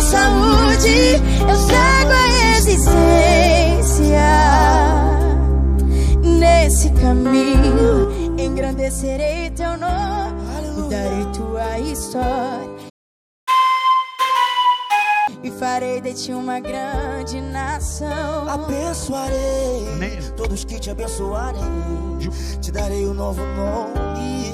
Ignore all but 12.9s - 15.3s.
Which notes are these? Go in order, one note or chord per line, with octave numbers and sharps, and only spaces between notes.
C6
C6
B5
G#5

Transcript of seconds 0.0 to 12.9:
saúde, eu trago a existência. Nesse caminho engrandecerei teu nome, mudarei tua história